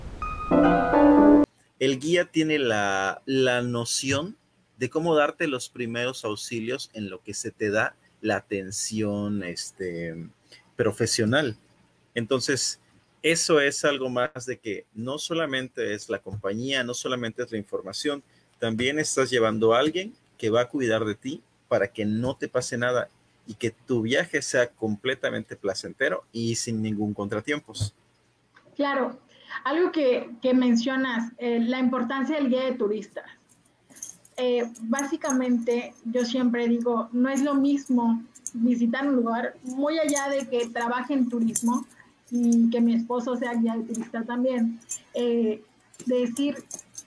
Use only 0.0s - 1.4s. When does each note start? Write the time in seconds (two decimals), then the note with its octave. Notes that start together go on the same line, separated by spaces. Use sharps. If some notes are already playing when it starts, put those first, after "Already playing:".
0.22 D#6
0.51 F3 C4 D4 B4 E5
0.63 B4 F5 G5 D#6 F#6
0.93 D4 D#4 B4 C#5 G#5 A5
1.17 G#3 D4 E4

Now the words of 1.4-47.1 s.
el guía tiene la, la noción de cómo darte los primeros auxilios en lo que se te da la atención este, profesional. Entonces, eso es algo más de que no solamente es la compañía, no solamente es la información, también estás llevando a alguien que va a cuidar de ti para que no te pase nada y que tu viaje sea completamente placentero y sin ningún contratiempos. Claro, algo que, mencionas, eh, la importancia del guía de turistas. Eh, básicamente, yo siempre digo, no es lo mismo visitar un lugar, muy allá de que trabaje en turismo y que mi esposo sea guía de turista también, eh, decir,